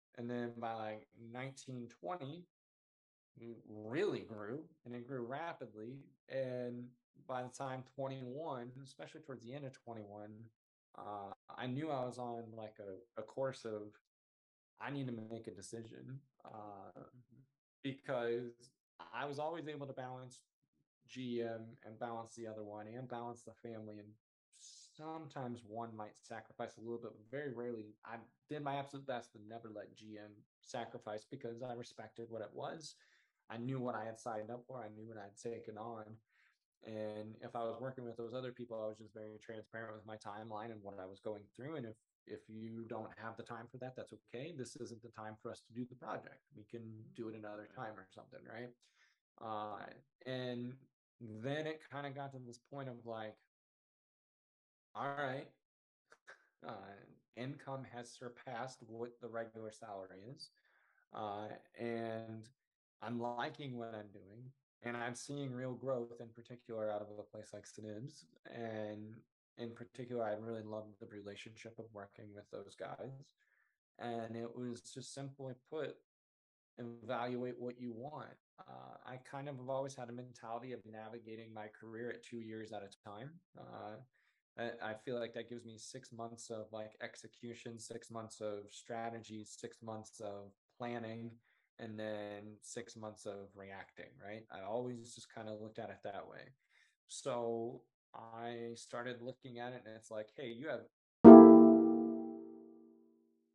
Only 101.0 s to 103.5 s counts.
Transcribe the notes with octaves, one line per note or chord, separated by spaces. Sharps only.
A#3 E4 G4 A4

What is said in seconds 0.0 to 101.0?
And then by like 19 20 really grew and it grew rapidly and by the time 21 especially towards the end of 21 uh, i knew i was on like a, a course of i need to make a decision uh, mm-hmm because I was always able to balance GM and balance the other one and balance the family. And sometimes one might sacrifice a little bit, but very rarely. I did my absolute best to never let GM sacrifice because I respected what it was. I knew what I had signed up for, I knew what I'd taken on. And if I was working with those other people, I was just very transparent with my timeline and what I was going through. And if if you don't have the time for that, that's okay. This isn't the time for us to do the project. We can do it another time or something, right? Uh, and then it kind of got to this point of like, all right, uh, income has surpassed what the regular salary is. Uh, and I'm liking what I'm doing. And I'm seeing real growth in particular out of a place like SNIBS. And in particular, I really loved the relationship of working with those guys. And it was just simply put, evaluate what you want. Uh, I kind of have always had a mentality of navigating my career at two years at a time. Uh, I, feel like that gives me six months of like execution, six months of strategy, six months of planning, and then six months of reacting, right? I always just kind of looked at it that way. So I started looking at it and it's like, hey, you have